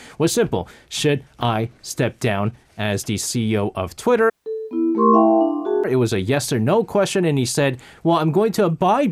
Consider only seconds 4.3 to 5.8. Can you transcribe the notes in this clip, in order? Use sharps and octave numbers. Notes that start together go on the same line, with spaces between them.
A4
B3 E4
A3 G4 A#4 C6 C#6
E4 E5 F5 G5 A5
D4
F#4 G#4 A5